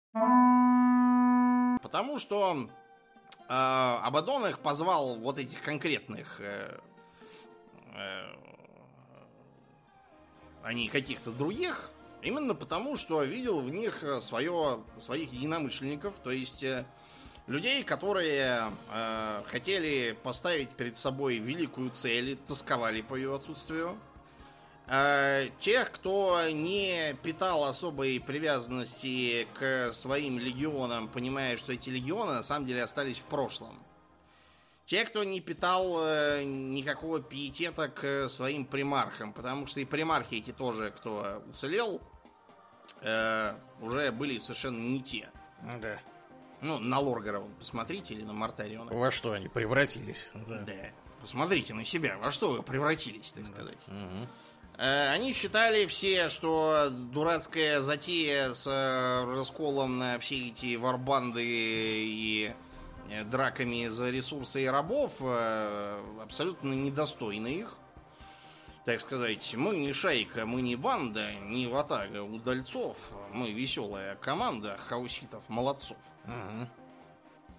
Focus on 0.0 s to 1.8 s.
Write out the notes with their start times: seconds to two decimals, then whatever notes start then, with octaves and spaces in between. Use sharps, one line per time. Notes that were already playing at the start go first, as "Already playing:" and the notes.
0.15 A3
0.21 B3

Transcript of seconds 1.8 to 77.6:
Потому что э, Абадон их позвал вот этих конкретных, э, э, а не каких-то других, Именно потому, что видел в них э, свое, своих единомышленников, то есть э, людей, которые э, хотели поставить перед собой великую цель и тосковали по ее отсутствию. Э, тех, кто не питал особой привязанности к своим легионам, понимая, что эти легионы на самом деле остались в прошлом. Те, кто не питал э, никакого пиетета к своим примархам, потому что и примархи эти тоже, кто уцелел, э, уже были совершенно не те. Да. Ну, на Лоргера вон, посмотрите, или на Мартариона. Во что они превратились? Да. да. Посмотрите на себя, во что вы превратились, так сказать. Угу. Э, они считали все, что дурацкая затея с э, расколом на все эти варбанды и Э, драками за ресурсы и рабов э, абсолютно недостойны их. Так сказать, мы не шайка, мы не банда, не ватага удальцов. Мы веселая команда хауситов-молодцов. Угу.